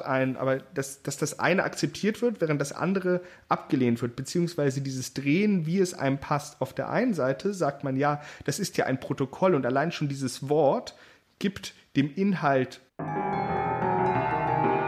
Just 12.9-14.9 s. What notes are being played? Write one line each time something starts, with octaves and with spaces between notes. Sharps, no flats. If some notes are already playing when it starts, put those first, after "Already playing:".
G#1
G#5
G3
E1 G5
E1
A5
E1
F#3 G#5
C2
A5
C2
D#3 A5
D#3 G#5
C3